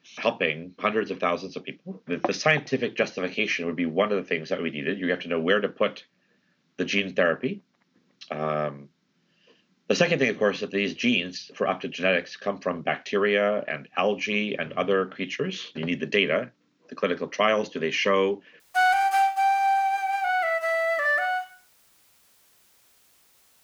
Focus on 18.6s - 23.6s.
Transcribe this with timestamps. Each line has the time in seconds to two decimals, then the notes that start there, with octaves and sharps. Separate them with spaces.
18.75 F#5
18.93 G5
19.12 G5
19.37 G5
20.24 F#5
20.43 E5
20.62 E5
20.99 D5
21.18 F#5